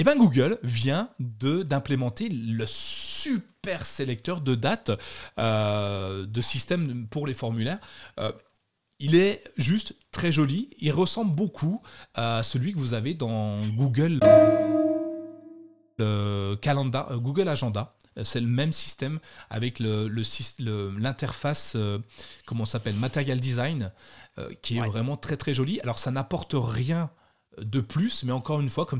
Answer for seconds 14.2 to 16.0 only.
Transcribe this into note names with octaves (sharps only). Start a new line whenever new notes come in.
D#4 E4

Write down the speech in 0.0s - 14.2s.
bien Google vient de d'implémenter le super sélecteur de date de système pour les formulaires. Il est juste très joli. Il ressemble beaucoup à celui que vous avez dans Google,